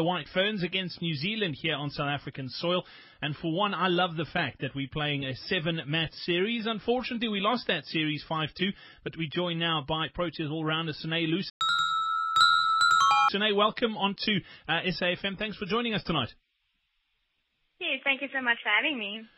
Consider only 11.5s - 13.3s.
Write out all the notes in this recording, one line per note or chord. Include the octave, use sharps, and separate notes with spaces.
E6
F6
E6
E6
F6
F6
E6
C#6
G#5